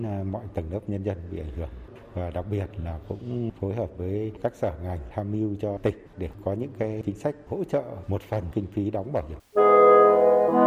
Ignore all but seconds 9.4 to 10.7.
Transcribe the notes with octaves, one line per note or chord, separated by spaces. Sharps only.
G#2 E3 G#3 B3 G#4
E3 G#3 B3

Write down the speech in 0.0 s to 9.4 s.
à, mọi tầng lớp nhân dân bị ảnh hưởng và đặc biệt là cũng phối hợp với các sở ngành tham mưu cho tỉnh để có những cái chính sách hỗ trợ một phần kinh phí đóng bảo hiểm